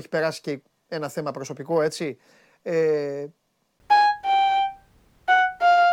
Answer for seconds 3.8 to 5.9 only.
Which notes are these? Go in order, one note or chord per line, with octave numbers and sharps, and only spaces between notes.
G#5
G5
F#5
F5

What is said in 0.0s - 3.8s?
Έχει περάσει και ένα θέμα προσωπικό έτσι. Ε,